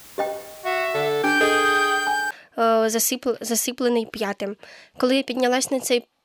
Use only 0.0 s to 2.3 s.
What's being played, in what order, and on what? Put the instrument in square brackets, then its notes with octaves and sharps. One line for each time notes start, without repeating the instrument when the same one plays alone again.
[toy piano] G4 D#5 G5
[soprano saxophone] F#4 [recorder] E5
[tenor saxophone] D3 [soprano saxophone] A4
[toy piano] D4 [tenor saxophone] G4 [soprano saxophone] G5 [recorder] G6
[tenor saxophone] G#4 [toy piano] A4 D#5
[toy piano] G#5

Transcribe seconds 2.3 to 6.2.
е, засиплений п'ятим. Коли я піднялась на цей